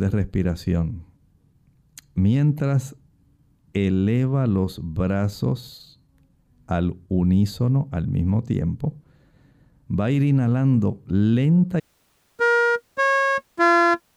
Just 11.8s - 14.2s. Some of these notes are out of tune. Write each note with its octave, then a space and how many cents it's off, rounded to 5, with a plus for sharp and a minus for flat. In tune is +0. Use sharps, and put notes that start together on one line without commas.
A#4 +25
C#5 -25
F4 -35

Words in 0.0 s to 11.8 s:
de respiración mientras eleva los brazos al unísono al mismo tiempo. Va a ir inhalando lenta